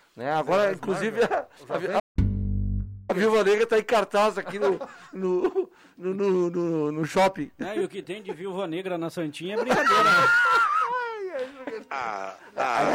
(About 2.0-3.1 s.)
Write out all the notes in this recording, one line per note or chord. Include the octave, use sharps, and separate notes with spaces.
G1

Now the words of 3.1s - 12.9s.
a Viúva Negra está em cartaz aqui no, no, no, no, no, no shopping. É, e o que tem de viúva negra na Santinha é brincadeira. né?